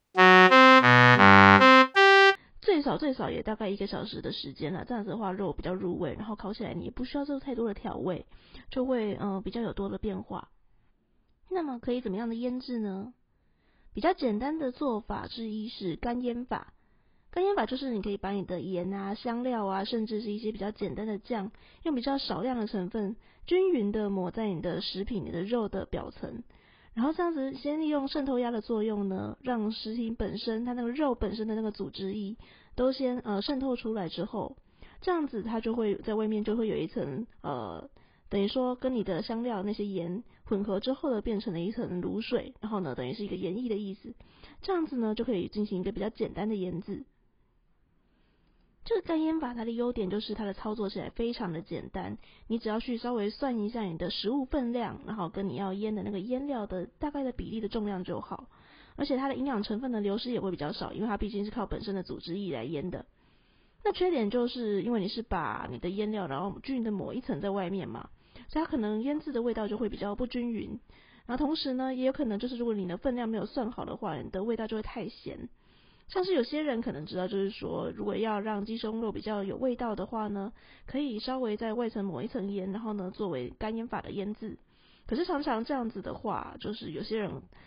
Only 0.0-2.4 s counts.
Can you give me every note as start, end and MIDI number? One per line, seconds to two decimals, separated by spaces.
0.17 0.46 54
0.50 0.78 60
0.81 1.14 47
1.17 1.56 43
1.60 1.81 60
1.95 2.29 67